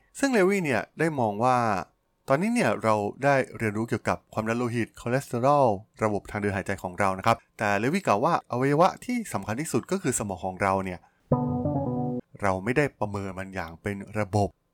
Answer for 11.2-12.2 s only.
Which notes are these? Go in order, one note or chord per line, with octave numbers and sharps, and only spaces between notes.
B2 D3 B3
F#2
F#2 D3 D4
C#3 C#4
D3
B2 B3
D3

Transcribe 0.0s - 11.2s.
ซึ่งเลวีเนี่ยได้มองว่าตอนนี้เนี่ยเราได้เรียนรู้เกี่ยวกับความดันโลหิตคอเลสเตอรอลระบบทางเดินหายใจของเรานะครับ แต่เลวีกล่าวว่าอวัยวะที่สำคัญที่สุดก็คือสมองของเราเนี่ย